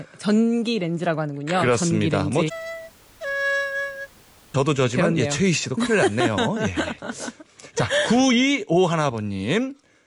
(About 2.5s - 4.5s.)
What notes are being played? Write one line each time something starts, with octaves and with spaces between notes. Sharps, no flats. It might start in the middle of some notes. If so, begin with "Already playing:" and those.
Already playing: E5
E5
C#5